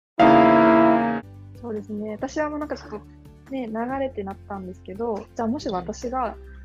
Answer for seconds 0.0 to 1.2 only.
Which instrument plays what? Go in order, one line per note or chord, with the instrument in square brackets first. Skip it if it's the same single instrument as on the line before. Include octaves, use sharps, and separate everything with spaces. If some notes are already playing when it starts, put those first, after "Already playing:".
[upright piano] E2 C#3 D#4 [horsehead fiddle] A#3 [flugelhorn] E4 [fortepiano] F5